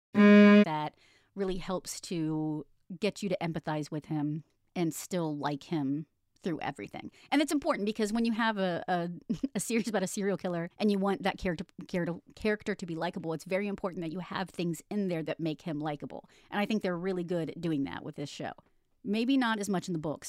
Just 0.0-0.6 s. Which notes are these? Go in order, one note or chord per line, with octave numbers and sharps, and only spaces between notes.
G#3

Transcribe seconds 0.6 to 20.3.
that really helps to get you to empathize with him and still like him through everything. And it's important because when you have a, a, a, series about a serial killer and you want that character, character character to be likable, it's very important that you have things in there that make him likable. And I think they're really good at doing that with this show. Maybe not as much in the books,